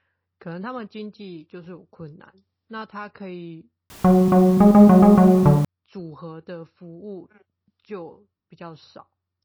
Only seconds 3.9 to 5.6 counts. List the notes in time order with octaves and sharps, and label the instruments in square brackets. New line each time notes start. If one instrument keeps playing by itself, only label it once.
[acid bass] F#3
F#3
G#3
G#3
F#3
G#3
F#3
D3